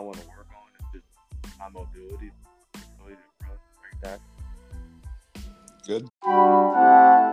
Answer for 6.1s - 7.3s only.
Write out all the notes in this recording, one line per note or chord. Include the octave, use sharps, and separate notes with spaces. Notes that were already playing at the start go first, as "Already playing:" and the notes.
G3 D4 F#4 G5 B5
A3 C4 E4 G4 F#5 A5